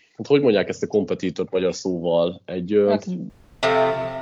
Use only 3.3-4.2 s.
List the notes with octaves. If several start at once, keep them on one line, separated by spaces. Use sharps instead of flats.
C3 F3 A3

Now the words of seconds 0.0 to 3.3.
hát hogy mondják ezt a kompetítort magyar szóval? Egy, hát,